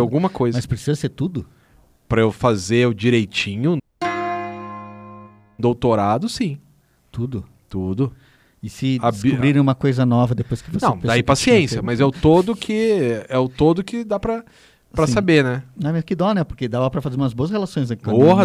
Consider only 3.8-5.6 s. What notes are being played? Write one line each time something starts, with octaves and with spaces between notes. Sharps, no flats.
G#2 F4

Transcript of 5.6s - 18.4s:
doutorado, sim. Tudo. Tudo. E se A descobrirem uma coisa nova depois que você não, daí paciência, mas é o todo que é o todo que dá pra, pra Sim. saber, né? Não, mas que dó, né? Porque dava pra fazer umas boas relações aqui. Porra,